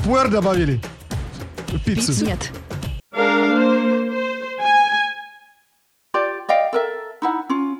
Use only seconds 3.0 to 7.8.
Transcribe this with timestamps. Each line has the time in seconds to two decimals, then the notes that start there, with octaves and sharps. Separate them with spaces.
3.13 G#3 D4 A#4 F5
3.51 A#3 C5
4.08 C5
4.61 G#5
6.14 F4 G4 D5
6.49 D5 D#5 F5 G5
6.73 A4 A#4 E5
7.22 D#4 E4 F#5
7.49 C#4 F4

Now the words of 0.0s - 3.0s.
пуэр добавили. В Пиццу. Нет.